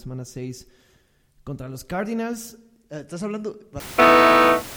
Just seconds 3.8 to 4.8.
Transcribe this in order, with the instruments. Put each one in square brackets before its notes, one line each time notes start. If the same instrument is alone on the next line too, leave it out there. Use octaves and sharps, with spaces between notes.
[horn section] E3 A3 B3 D#4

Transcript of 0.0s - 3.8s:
semana 6 contra los Cardinals. Eh, Estás hablando, va